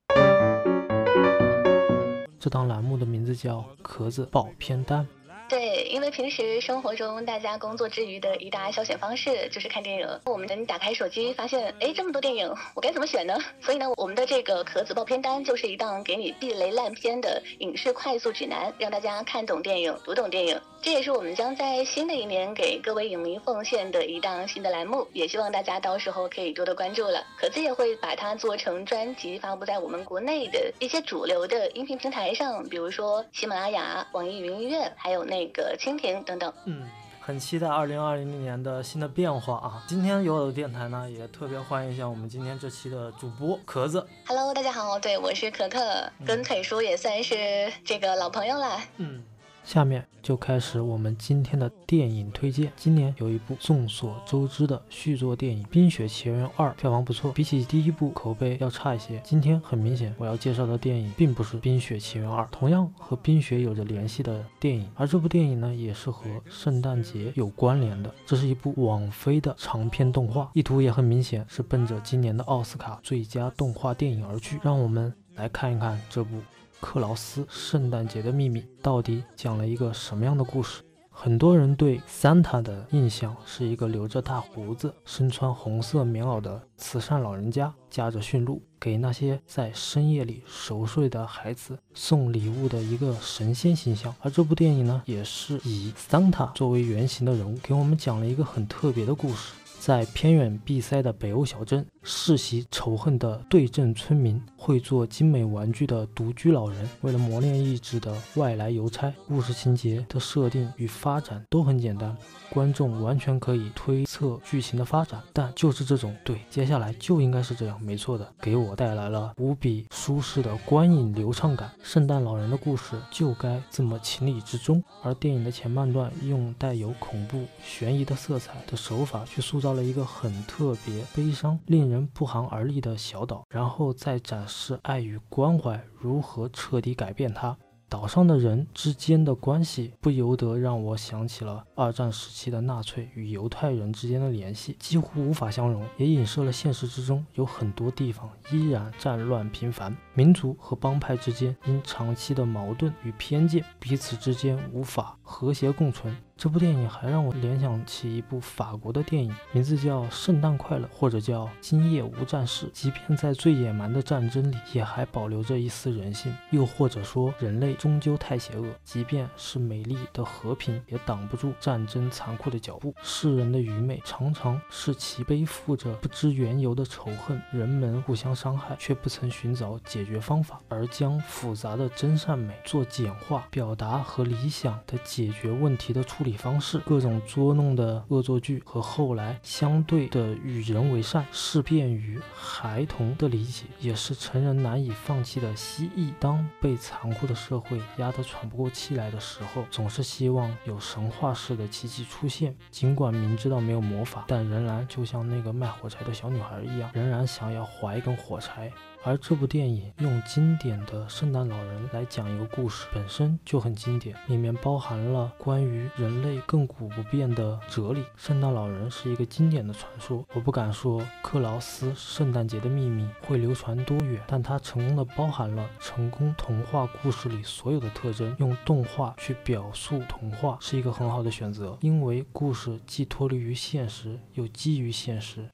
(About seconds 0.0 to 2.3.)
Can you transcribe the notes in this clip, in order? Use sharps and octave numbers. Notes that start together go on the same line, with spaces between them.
C#5
C#3 G3 D5
A2
F#3 C#4
A2 C#5
B4
F#3 C#4
D5
B2 D5
F#3 C#4 C#5
B2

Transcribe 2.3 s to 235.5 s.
这档栏目的名字叫“壳子爆片单”。对，因为平时生活中大家工作之余的一大消遣方式就是看电影。我们等打开手机，发现哎这么多电影，我该怎么选呢？所以呢，我们的这个壳子报片单就是一档给你避雷烂片的影视快速指南，让大家看懂电影，读懂电影。这也是我们将在新的一年给各位影迷奉献的一档新的栏目，也希望大家到时候可以多多关注了。壳子也会把它做成专辑，发布在我们国内的一些主流的音频平台上，比如说喜马拉雅、网易云音乐，还有那个蜻蜓等等。嗯，很期待二零二零年的新的变化啊！今天有我的电台呢，也特别欢迎一下我们今天这期的主播壳子。Hello，大家好，对我是可可，跟腿叔也算是这个老朋友了。嗯，下面就开始我们今天的电影推荐。今年有一部众所周知的续作电影《冰雪奇缘二》，票房不错，比起第一部口碑要差一些。今天很明显，我要介绍的电影并不是《冰雪奇缘二》，同样和冰雪有着联系的电影，而这部电影呢，也是和圣诞节有关联的。这是一部网飞的长篇动画，意图也很明显，是奔着今年的奥斯卡最佳动画电影而去。让我们来看一看这部。克劳斯《圣诞节的秘密》到底讲了一个什么样的故事？很多人对 Santa 的印象是一个留着大胡子、身穿红色棉袄的慈善老人家，驾着驯鹿给那些在深夜里熟睡的孩子送礼物的一个神仙形象。而这部电影呢，也是以 Santa 作为原型的人物，给我们讲了一个很特别的故事。在偏远闭塞的北欧小镇，世袭仇恨的对阵村民，会做精美玩具的独居老人，为了磨练意志的外来邮差。故事情节的设定与发展都很简单，观众完全可以推测剧情的发展。但就是这种对，接下来就应该是这样，没错的，给我带来了无比舒适的观影流畅感。圣诞老人的故事就该这么情理之中。而电影的前半段用带有恐怖、悬疑的色彩的手法去塑造。了一个很特别、悲伤、令人不寒而栗的小岛，然后再展示爱与关怀如何彻底改变它。岛上的人之间的关系不由得让我想起了二战时期的纳粹与犹太人之间的联系，几乎无法相容，也影射了现实之中有很多地方依然战乱频繁，民族和帮派之间因长期的矛盾与偏见，彼此之间无法和谐共存。这部电影还让我联想起一部法国的电影，名字叫《圣诞快乐》，或者叫《今夜无战事》。即便在最野蛮的战争里，也还保留着一丝人性。又或者说，人类终究太邪恶，即便是美丽的和平，也挡不住战争残酷的脚步。世人的愚昧，常常是其背负着不知缘由的仇恨。人们互相伤害，却不曾寻找解决方法，而将复杂的真善美做简化，表达和理想的解决问题的处。理方式，各种捉弄的恶作剧和后来相对的与人为善，是便于孩童的理解，也是成人难以放弃的蜥蜴。当被残酷的社会压得喘不过气来的时候，总是希望有神话式的奇迹出现。尽管明知道没有魔法，但仍然就像那个卖火柴的小女孩一样，仍然想要划一根火柴。而这部电影用经典的圣诞老人来讲一个故事，本身就很经典，里面包含了关于人类亘古不变的哲理。圣诞老人是一个经典的传说，我不敢说克劳斯圣诞节的秘密会流传多远，但它成功的包含了成功童话故事里所有的特征，用动画去表述童话是一个很好的选择，因为故事既脱离于现实，又基于现实。